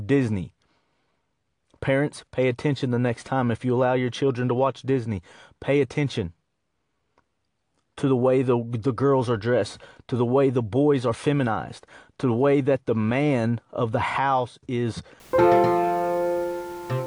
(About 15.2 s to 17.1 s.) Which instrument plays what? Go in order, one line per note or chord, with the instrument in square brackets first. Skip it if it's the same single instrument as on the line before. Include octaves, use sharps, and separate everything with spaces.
[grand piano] C5
[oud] F3 [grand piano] F4 A4
[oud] G3
F3
C3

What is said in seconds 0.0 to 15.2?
Disney. Parents, pay attention the next time. If you allow your children to watch Disney, pay attention to the way the, the girls are dressed, to the way the boys are feminized, to the way that the man of the house is